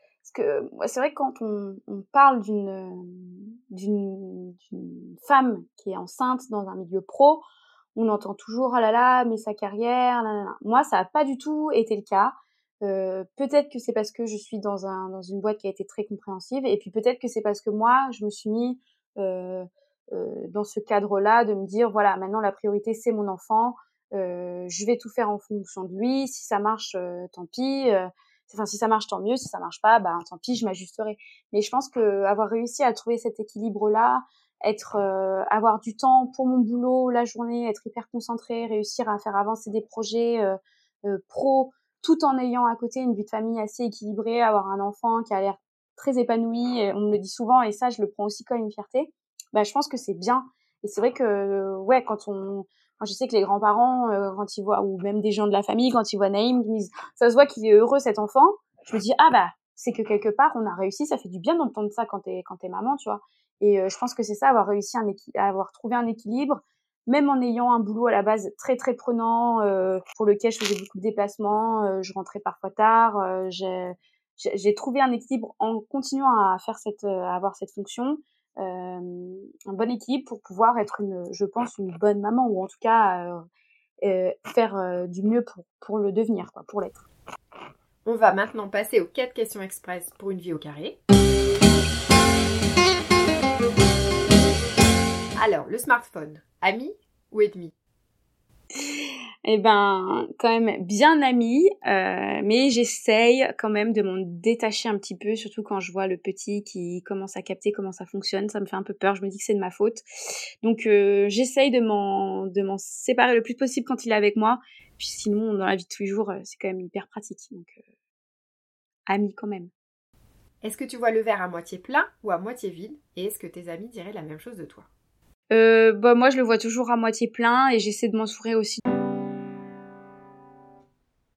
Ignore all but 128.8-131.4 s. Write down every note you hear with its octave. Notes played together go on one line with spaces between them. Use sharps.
C#3 G3 B3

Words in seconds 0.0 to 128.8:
parce que c'est vrai que quand on, on parle d'une d'une femme qui est enceinte dans un milieu pro, on entend toujours ah là là, mais sa carrière, moi ça n'a pas du tout été le cas. Euh, peut-être que c'est parce que je suis dans, un, dans une boîte qui a été très compréhensive, et puis peut-être que c'est parce que moi, je me suis mis euh, euh, dans ce cadre-là de me dire, voilà, maintenant la priorité, c'est mon enfant, euh, je vais tout faire en fonction de lui, si ça marche, euh, tant pis, euh, enfin si ça marche, tant mieux, si ça marche pas, bah tant pis, je m'ajusterai. Mais je pense que avoir réussi à trouver cet équilibre-là, être avoir du temps pour mon boulot la journée, être hyper concentré, réussir à faire avancer des projets pro, tout en ayant à côté une vie de famille assez équilibrée, avoir un enfant qui a l'air très épanoui, on me le dit souvent, et ça, je le prends aussi comme une fierté, bah, je pense que c'est bien. Et c'est vrai que, ouais, quand on, je sais que les grands-parents, euh, quand ils voient, ou même des gens de la famille, quand ils voient Naïm, ils disent, ça se voit qu'il est heureux cet enfant. Je me dis, ah bah, c'est que quelque part, on a réussi, ça fait du bien d'entendre ça quand t'es, quand t'es maman, tu vois. Et euh, je pense que c'est ça, avoir réussi un à avoir trouvé un équilibre, même en ayant un boulot à la base très très prenant, euh, pour lequel je faisais beaucoup de déplacements, euh, je rentrais parfois tard, euh, j'ai trouvé un équilibre en continuant à faire cette, à avoir cette fonction, un bon équilibre pour pouvoir être une, je pense, une bonne maman ou en tout cas faire du mieux pour, pour le devenir, pour l'être. On va maintenant passer aux 4 questions express pour une vie au carré. Alors, le smartphone, ami ou ennemi? Eh ben, quand même bien ami, euh, mais j'essaye quand même de m'en détacher un petit peu, surtout quand je vois le petit qui commence à capter comment ça fonctionne. Ça me fait un peu peur. Je me dis que c'est de ma faute. Donc, euh, j'essaye de m'en de m'en séparer le plus possible quand il est avec moi. Puis sinon, dans la vie de tous les jours, euh, c'est quand même hyper pratique. Donc, ami quand même. Est-ce que tu vois le verre à moitié plein ou à moitié vide? Et est-ce que tes amis diraient la même chose de toi? Euh, bah moi je le vois toujours à moitié plein et j'essaie de m'entourer aussi